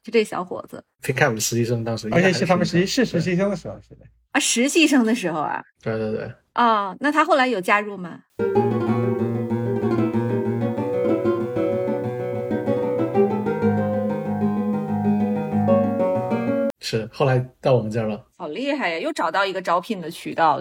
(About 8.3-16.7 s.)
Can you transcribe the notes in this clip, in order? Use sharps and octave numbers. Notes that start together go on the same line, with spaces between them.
G3 A#4
A#2 G#4
B3 F#4
F4
A#2 F#4
G3
A#2
B3
A#2
G3
G4
A#2 F#4
F4
B3 E4
A#2
G3 D#4
A#2
B3 C#4
B2 D4
F#3
F4
B2 E4
B3 F4
B2
F#3 E4
B2
B3 D4
B2
F#3
B2
B3 D#4
B2 C#4
D#4
F#3 D4
B2 E4
G#3 G4
B3 A4
D#3 A#4
G#2 A#4
G#3 C5
B3
D#3
G#2
G#3
B3
D#3
G#2
G#3
B3
D#3
G#2
A#3 C#5
C#4
F#3 C#5
B2
A#3 D5
C#4